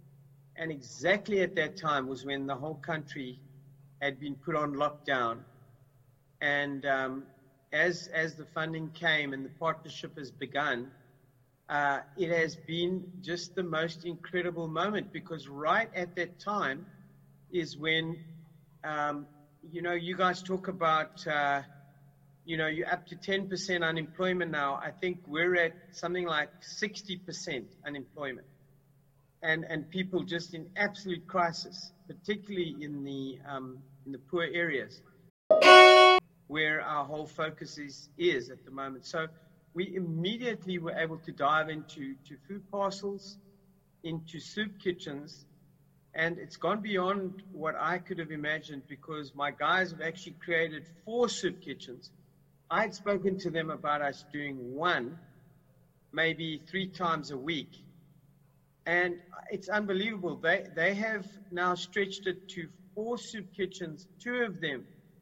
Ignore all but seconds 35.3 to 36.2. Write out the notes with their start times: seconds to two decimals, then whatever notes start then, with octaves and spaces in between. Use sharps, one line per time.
35.51 D#5
35.62 F#4 C#5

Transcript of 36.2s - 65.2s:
where our whole focus is, is at the moment. So we immediately were able to dive into to food parcels, into soup kitchens, and it's gone beyond what I could have imagined because my guys have actually created four soup kitchens. I had spoken to them about us doing one, maybe three times a week. And it's unbelievable. They, they have now stretched it to four soup kitchens, two of them